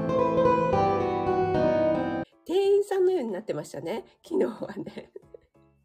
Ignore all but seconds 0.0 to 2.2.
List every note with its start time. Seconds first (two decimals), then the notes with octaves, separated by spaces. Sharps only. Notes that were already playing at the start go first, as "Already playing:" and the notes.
Already playing: A2 E3 A3 C4
0.09 C5
0.19 B4
0.37 C5
0.45 B4
0.73 G2 E3 B3 G4
1.00 F#4
1.27 F#4
1.54 G2 E3 B3 D#4
1.95 C4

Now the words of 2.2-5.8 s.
店員さんのようになってましたね。昨日はね。